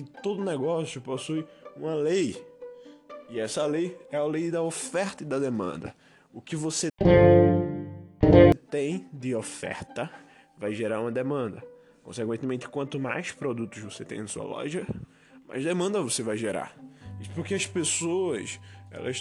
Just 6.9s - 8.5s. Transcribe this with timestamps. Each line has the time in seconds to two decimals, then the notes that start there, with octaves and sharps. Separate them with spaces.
7.01 G3
7.05 G2 D3 F3
8.23 G2 D3 D#3
8.33 F3